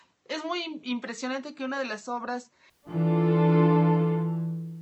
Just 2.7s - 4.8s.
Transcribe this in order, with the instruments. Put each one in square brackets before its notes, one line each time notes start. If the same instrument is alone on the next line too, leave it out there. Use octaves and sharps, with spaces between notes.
[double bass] E3 [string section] D4 F4 A4